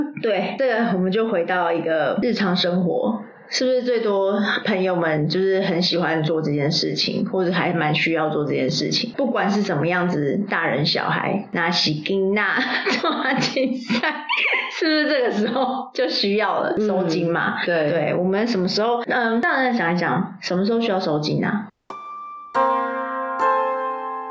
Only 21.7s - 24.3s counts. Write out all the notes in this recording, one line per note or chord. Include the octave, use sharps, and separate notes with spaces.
D6
A#3 C4
A4 C5 G#5